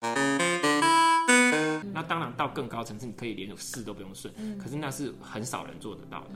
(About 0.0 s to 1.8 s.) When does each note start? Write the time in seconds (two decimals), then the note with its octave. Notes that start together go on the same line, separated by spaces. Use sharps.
0.03 A#2
0.16 C#3
0.39 F3
0.63 D3
0.82 E4
1.28 B3
1.52 D#3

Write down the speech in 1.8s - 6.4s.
嗯、那当然到更高层次，你可以连有势都不用顺，嗯、可是那是很少人做得到的。